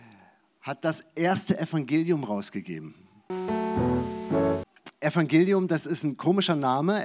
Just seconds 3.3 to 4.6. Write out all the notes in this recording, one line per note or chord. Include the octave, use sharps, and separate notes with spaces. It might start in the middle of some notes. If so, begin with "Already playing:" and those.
Already playing: F#3
A3
E2 B2 F#3 B3
F#2 E3 C#4 A4 C#5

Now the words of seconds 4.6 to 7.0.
Evangelium, das ist ein komischer Name.